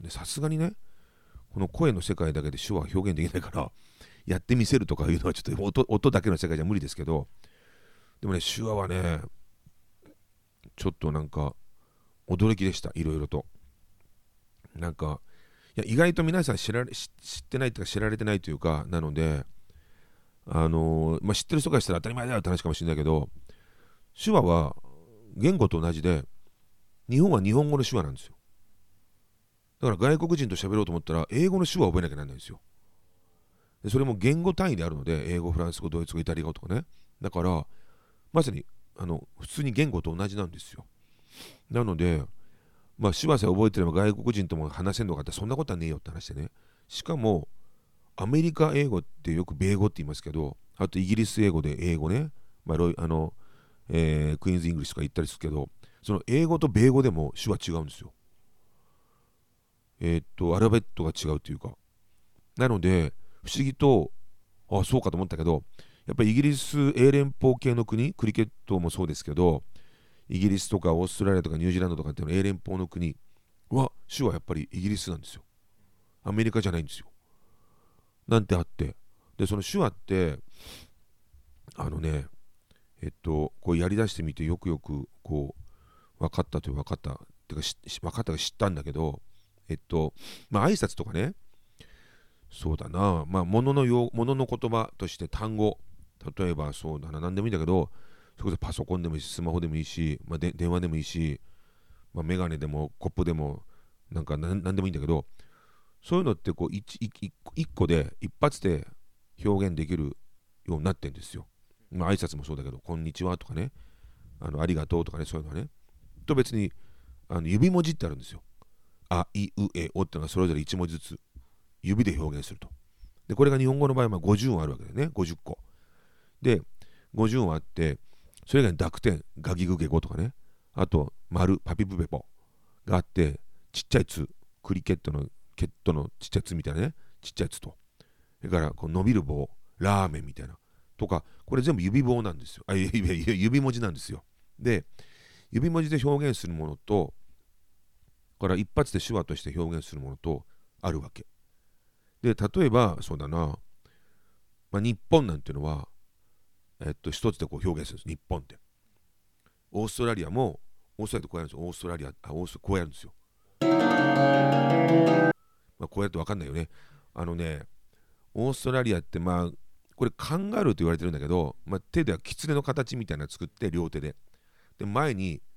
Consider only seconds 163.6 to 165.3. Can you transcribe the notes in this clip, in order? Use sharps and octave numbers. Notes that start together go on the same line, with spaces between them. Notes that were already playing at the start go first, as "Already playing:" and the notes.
F#3 E4
D#4
A#3 D4
D#4
C#3
C#3
G3
A#3
E3
E3
G3 D#4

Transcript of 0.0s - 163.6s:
ねさすがにねこの声の世界だけで手話は表現できないからやってみせるとかいうのはちょっと音音だけの世界じゃ無理ですけどでもね手話はねちょっとなんか驚きでした。いろいろと。なんかいや意外と皆さん知られ知ってないというか知られてないというかなのであのーまあ、知ってる人からしたら当たり前だよって話かもしれないけど手話は言語と同じで日本は日本語の手話なんですよ。だから外国人と喋ろうと思ったら英語の手話を覚えなきゃならないんですよ。でそれも言語単位であるので英語フランス語ドイツ語イタリア語とかね。だからまさにあの普通に言語と同じなんですよ。なのでまあ手話さえ覚えてれば外国人とも話せんのかってそんなことはねえよって話でね。しかもアメリカ英語ってよく米語って言いますけどあとイギリス英語で英語ね、まあ、あのえークイーンズ・イングリッシュとか言ったりするけどその英語と米語でも手話違うんですよ。えーっとアルファベットが違うというか。なので不思議とあそうかと思ったけどやっぱりイギリス英連邦系の国クリケットもそうですけどイギリスとかオーストラリアとかニュージーランドとかっていうの英連邦の国は手話やっぱりイギリスなんですよ。アメリカじゃないんですよ。なんてあって。でその手話ってあのねえっとこうやりだしてみてよくよくこう分かったという分かった。っていうか分かったか知ったんだけどえっとまあ挨拶とかね。そうだな。まあ物のの用物の言葉として単語。例えばそうだな。何でもいいんだけどそこそパソコンでもいいしスマホでもいいし、まあ、電話でもいいし、まあ、メガネでもコップでもなんか何でもいいんだけどそういうのってこう一個で一発で表現できるようになってんですよ。まあ挨拶もそうだけど、こんにちはとかね、あのありがとうとかね、そういうのはね。と別にあの指文字ってあるんですよ。あ、い、う、え、おってのがそれぞれ1文字ずつ 指で表現すると。で、これが日本語の場合は50音あるわけでね、50個。で、50音あって、それ以外に濁点、ガギグゲゴとかね、あと、丸、パピプペポがあって、ちっちゃいつ、クリケットの、ケットのちっちゃいつみたいなね、ちっちゃいつと。それから、こう伸びる棒、ラーメンみたいな。とか、これ全部指棒なんですよ。あ、いやいやいや指文字なんですよ。で、指文字で表現するものと、から一発で手話として表現するものとあるわけ。で、例えば、そうだな、まあ、日本なんていうのは、えっと、一つでこう表現するんです。日本って。オーストラリアも、オーストラリアってこうやるんですよ。オーストラリア、あ、オースこうやるんですよ。